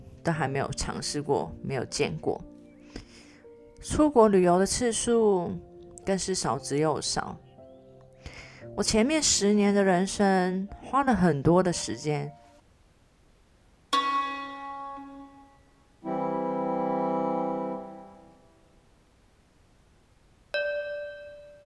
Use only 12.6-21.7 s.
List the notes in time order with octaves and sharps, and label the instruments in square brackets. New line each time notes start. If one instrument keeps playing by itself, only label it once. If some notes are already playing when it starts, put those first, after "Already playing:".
[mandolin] C#4
[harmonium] E3 G3 C4 E4
[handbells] D5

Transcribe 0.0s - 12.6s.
都还没有尝试过、没有见过。出国旅游的次数更是少之又少。我前面十年的人生花了很多的时间